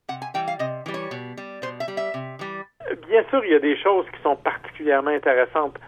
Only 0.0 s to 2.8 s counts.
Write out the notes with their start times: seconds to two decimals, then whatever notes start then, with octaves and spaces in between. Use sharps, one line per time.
0.09 C3 F#5
0.22 G#5
0.34 E3 G3 G5
0.48 F5
0.59 C3 D#5
0.86 E3 G3
0.94 C#5
1.11 B2
1.37 G3
1.62 B2 C5
1.80 E5
1.88 G3
1.97 E5
2.14 C3
2.39 E3 G3